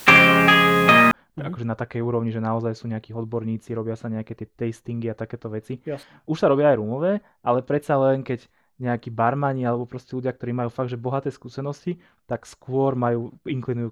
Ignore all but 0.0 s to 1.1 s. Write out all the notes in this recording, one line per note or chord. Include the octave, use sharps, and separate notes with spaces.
F2 C#3 G#3 C4 G4
G#4
A#2 G3 A#3 D#5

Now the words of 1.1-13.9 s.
Mm-hmm. Akože na takej úrovni, že naozaj sú nejakí odborníci, robia sa nejaké tie tastingy a takéto veci. Jasne. Už sa robia aj rumové, ale predsa len keď nejakí barmani alebo proste ľudia, ktorí majú fakt, že bohaté skúsenosti, tak skôr majú, inklinujú